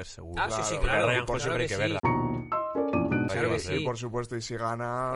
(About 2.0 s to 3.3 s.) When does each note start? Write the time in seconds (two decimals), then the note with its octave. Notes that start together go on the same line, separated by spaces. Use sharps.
2.03 A#1 D#2 B2 A#5 C#6 C#7
2.52 D#5 C6 E6
2.75 C#4 A4 A#4 D5
2.93 A#1 E2 C#4 D5 D6 D#7
3.11 G#2 B2 D4 F#6 D7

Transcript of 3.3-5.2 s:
sí, ver claro que sí. por supuesto, y si gana...